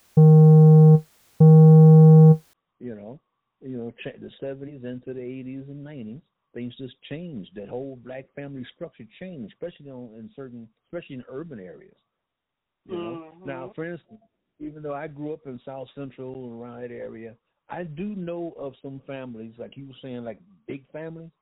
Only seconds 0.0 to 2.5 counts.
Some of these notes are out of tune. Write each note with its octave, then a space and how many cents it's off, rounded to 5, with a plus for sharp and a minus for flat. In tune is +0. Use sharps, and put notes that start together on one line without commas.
D#3 +5
D#3 +25